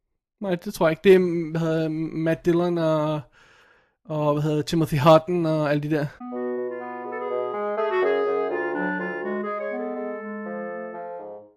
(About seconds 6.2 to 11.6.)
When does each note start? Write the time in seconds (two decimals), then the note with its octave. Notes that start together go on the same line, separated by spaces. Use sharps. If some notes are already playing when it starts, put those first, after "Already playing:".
Already playing: B3
6.31 B2 F#4
6.56 B2
6.68 F4
6.80 B3
7.04 B2 G#4
7.11 A4
7.19 G#4
7.29 B2
7.53 G#3
7.77 A3 G#4
7.91 F#4
8.01 F#2 G#4
8.26 F#2
8.50 D2 F4
8.74 F#3 D4
8.98 D2 F4
9.22 G#3 F#4
9.42 G#3 G#4
9.59 C#5
9.72 B3
9.77 A4
9.96 G#3
10.20 G#3
10.44 F3
10.68 A3
10.93 F3
11.17 G#2